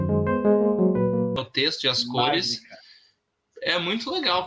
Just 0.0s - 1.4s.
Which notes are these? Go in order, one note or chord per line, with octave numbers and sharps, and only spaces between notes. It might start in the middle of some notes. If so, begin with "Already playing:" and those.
Already playing: F#2 D#3 C5
G#3
B3 C5
G#3
A#3
F#3
A#2 B4
A#3